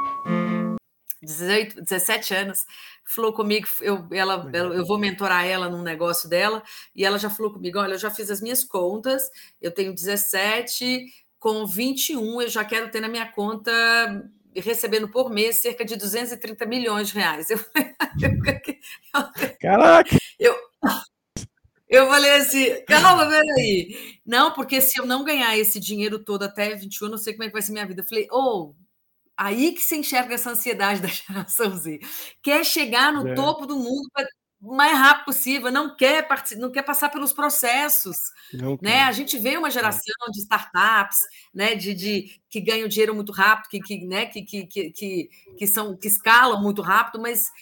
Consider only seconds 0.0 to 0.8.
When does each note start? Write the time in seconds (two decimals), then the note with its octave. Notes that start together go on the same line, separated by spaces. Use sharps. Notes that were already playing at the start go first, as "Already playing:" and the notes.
Already playing: C#6
0.26 F3 A3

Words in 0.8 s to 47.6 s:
18, 17 anos, falou comigo, eu, ela, ela, eu vou mentorar ela num negócio dela, e ela já falou comigo: olha, eu já fiz as minhas contas, eu tenho 17, com 21 eu já quero ter na minha conta recebendo por mês cerca de 230 milhões de reais. Eu, eu, Caraca! Eu, eu falei assim, calma, peraí. Não, porque se eu não ganhar esse dinheiro todo até 21, eu não sei como é que vai ser minha vida. Eu falei, ô, oh, Aí que se enxerga essa ansiedade da geração Z. Quer chegar no é. topo do mundo para mais rápido possível, não quer, não quer passar pelos processos. né? A gente vê uma geração de startups né? de, de que ganham dinheiro muito rápido, que, que, né? que, que, que, que, são, que escalam muito rápido, mas,